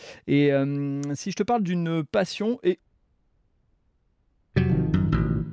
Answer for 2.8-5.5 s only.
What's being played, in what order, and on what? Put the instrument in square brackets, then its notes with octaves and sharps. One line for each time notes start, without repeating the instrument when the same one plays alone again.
[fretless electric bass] F2 [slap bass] C3 F#3
[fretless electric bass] G#1 D#3 F3
[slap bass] F#2
A1 B2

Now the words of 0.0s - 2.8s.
Et euh, si je te parle d'une passion et